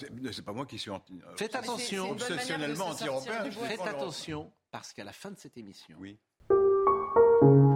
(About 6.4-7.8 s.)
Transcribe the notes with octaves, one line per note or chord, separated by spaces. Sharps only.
G4
C#6
A#4
C#3